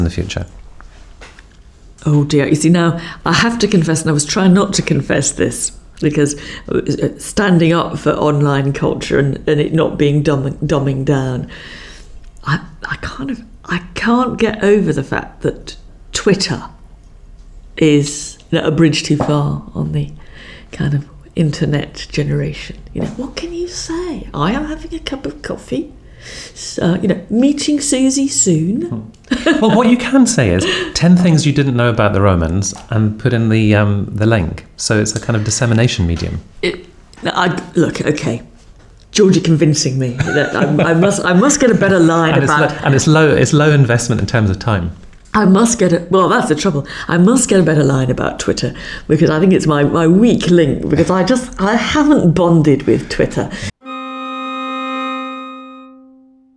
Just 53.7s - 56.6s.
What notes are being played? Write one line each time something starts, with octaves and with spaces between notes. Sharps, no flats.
C4 D#6